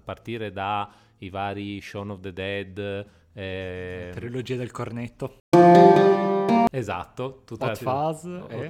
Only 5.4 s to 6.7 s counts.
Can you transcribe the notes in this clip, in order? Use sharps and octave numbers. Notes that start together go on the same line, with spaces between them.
F3
G3
G3
A#3